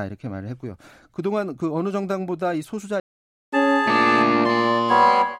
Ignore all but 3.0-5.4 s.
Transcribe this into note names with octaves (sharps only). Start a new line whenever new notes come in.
C#4 G#4 A5
A#2 A3 D4
D5 G#5 C6
G3 B3 C#5